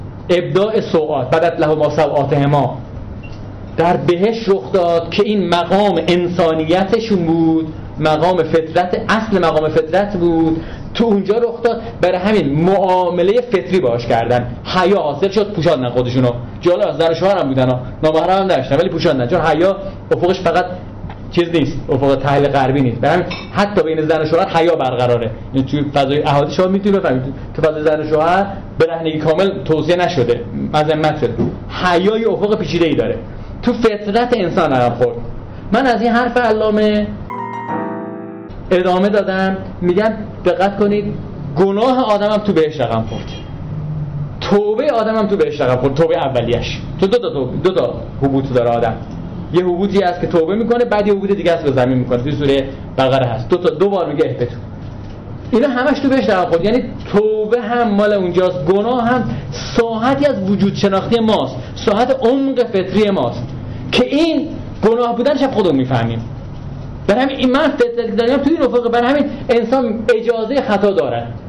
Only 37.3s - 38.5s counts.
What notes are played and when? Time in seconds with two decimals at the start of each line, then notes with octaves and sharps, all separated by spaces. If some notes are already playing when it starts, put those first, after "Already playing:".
Already playing: A#2 G3 B3 B5 C6
37.38 A#5
37.53 A#5
37.68 A2 E3 G3 B3 D#4 A#5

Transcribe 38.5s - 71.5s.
ادامه دادم. میگم دقت کنید گناه آدمم تو بهش رقم خورد. توبه آدمم تو بهش رقم خورد. توبه اولیش. تو دو تا دو تا حبوط داره آدم. یه حبوطی هست که توبه می‌کنه بعد یه حبوط دیگه است به زمین می‌کنه. تو سوره بقره هست. دو تا دو بار میگه اهبتو اینا همش تو بهش رقم خورد. یعنی توبه هم مال اونجاست. گناه هم ساحتی از وجود شناختی ماست. ساحت عمق فطری ماست. که این گناه بودنش خودمون می‌فهمیم. برای همین این من داریم توی این افق برای همین انسان اجازه خطا دارن.